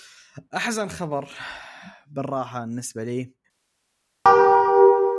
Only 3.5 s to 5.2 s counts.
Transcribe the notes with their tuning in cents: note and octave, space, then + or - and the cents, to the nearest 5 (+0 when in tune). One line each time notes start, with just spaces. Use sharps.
G4 +0 A#4 +40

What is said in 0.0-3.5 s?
أحزن خبر بالراحة بالنسبة لي.